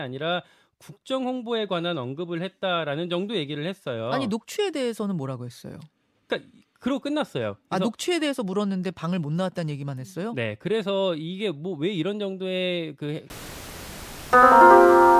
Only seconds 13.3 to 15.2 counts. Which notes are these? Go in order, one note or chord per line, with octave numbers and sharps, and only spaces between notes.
B3
C4
A#3
F4
G4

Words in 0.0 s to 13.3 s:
아니라 국정 홍보에 관한 언급을 했다라는 정도 얘기를 했어요. 아니 녹취에 대해서는 뭐라고 했어요? 그러니까 그러고 끝났어요. 아 녹취에 대해서 물었는데 방을 못 나왔다는 얘기만 했어요? 네, 그래서 이게 뭐왜 이런 정도의 그,